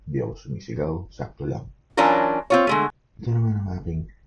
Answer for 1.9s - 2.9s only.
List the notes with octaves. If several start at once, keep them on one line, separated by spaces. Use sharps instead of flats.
E3 F#3 C#4 D4 F4 A#4
C4 F4 C#5
D3 G#3 A3